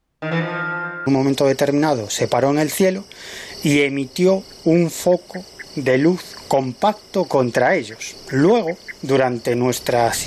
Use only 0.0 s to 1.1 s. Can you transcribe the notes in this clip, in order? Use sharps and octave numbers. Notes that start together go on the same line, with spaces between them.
D#3
E3
F3